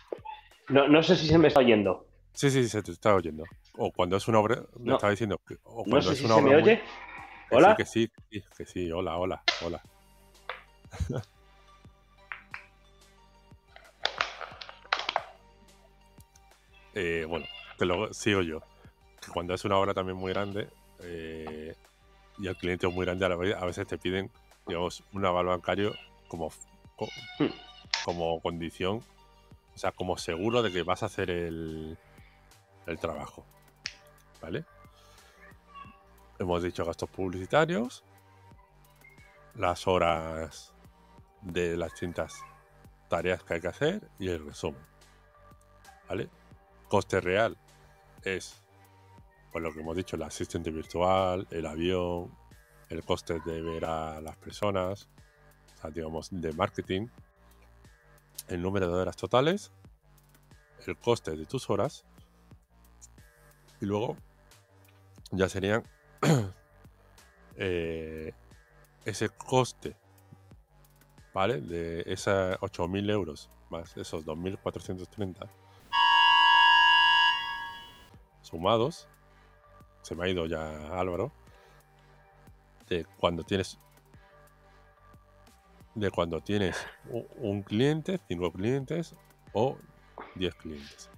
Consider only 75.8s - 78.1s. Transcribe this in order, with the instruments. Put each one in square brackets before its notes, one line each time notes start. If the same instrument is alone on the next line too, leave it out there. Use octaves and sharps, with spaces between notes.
[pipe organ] A#5 B5 C#6 G#6